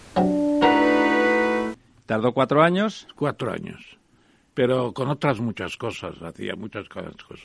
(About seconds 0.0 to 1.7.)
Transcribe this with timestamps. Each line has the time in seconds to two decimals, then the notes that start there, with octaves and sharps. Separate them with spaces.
0.16 C3 F#3 D4
0.62 A3 D#4 E4 F#4 A#4 B4 F#5 A#5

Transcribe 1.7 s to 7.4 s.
¿Tardó cuatro años? Cuatro años. Pero con otras muchas cosas, hacía muchas cosas.